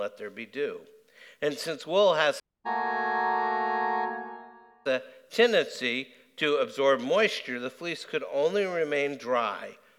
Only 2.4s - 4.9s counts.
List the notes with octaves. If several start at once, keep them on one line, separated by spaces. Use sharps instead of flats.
A3 A#3 F#4 G#5 A#5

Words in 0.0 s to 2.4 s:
let there be dew. And since wool has